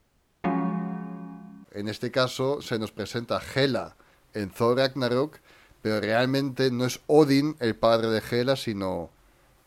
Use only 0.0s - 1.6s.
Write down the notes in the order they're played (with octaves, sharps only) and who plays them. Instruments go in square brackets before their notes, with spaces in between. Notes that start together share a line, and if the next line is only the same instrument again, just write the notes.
[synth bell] F3 F#3 G#3 C#4